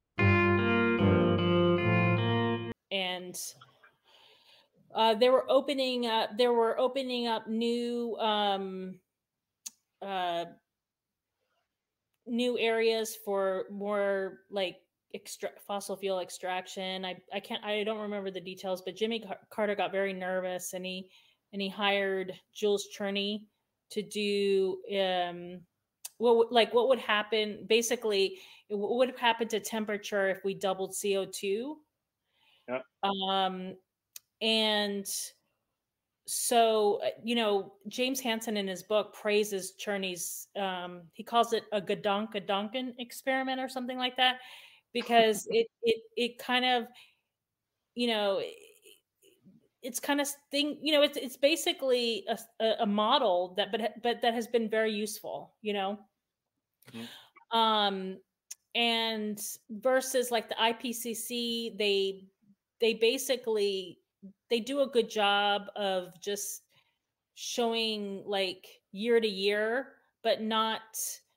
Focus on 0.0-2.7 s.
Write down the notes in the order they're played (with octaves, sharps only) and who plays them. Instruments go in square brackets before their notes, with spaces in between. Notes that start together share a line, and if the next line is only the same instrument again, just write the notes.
[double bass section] G2 [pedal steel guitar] F4
[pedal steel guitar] A#3
[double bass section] G2 [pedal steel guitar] F3
[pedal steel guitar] F3
[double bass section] A2 [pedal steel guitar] F4
[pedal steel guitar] A#3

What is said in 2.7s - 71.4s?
and uh, they were opening up there were opening up new um, uh, new areas for more like extra- fossil fuel extraction. I, I can't i don't remember the details but jimmy Car- carter got very nervous and he and he hired jules charney to do um, what like what would happen basically what would happen to temperature if we doubled co2 yeah. um and so uh, you know james hansen in his book praises charney's um he calls it a Godonka Duncan experiment or something like that because it it it kind of you know it's kind of thing you know it's it's basically a, a model that but but that has been very useful you know mm-hmm. um and versus like the IPCC they they basically they do a good job of just showing like year to year but not